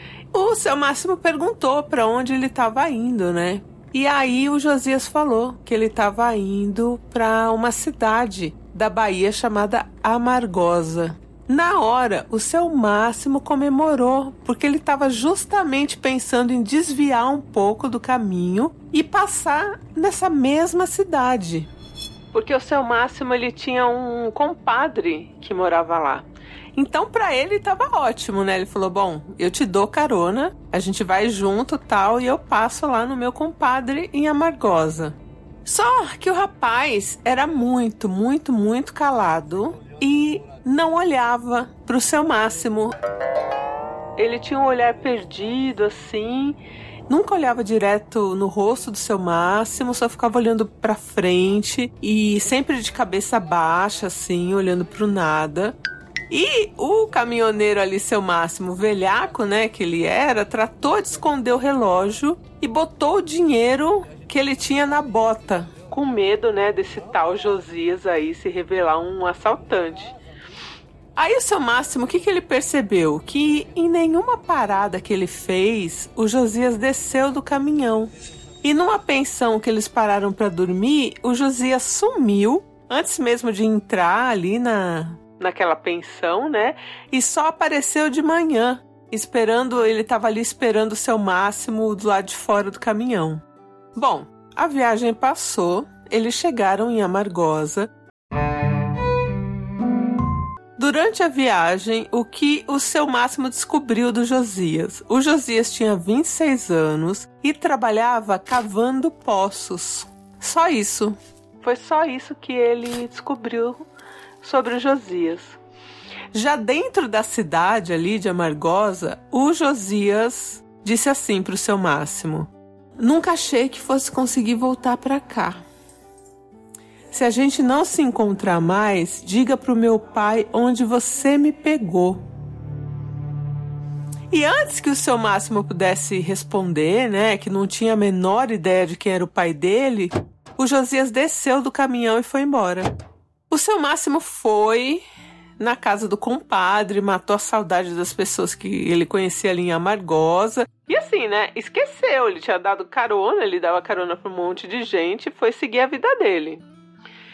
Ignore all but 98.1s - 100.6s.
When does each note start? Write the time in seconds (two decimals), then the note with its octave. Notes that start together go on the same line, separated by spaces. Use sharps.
98.32 F1 B1 D3
98.62 G#2 C#3 G3
98.95 F#1 C2 B4
99.31 G3
99.79 A3 B3 F#5
100.19 F#1 E2 C#3 C6